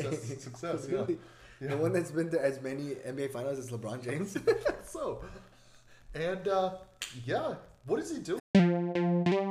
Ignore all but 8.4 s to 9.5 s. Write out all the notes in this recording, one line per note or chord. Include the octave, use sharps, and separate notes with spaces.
G3
F3
F3
F3
G3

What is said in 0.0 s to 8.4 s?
success. success Really? yeah. The one that's been to as many NBA Finals as LeBron James. so, and uh, yeah, what is he doing?